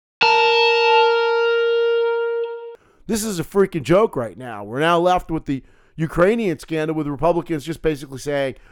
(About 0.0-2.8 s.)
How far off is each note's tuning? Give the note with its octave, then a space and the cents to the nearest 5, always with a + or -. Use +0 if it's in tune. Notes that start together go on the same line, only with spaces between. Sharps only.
A#4 +0 A5 +0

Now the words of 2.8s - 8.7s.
This is a freaking joke right now. We're now left with the Ukrainian scandal with Republicans just basically saying,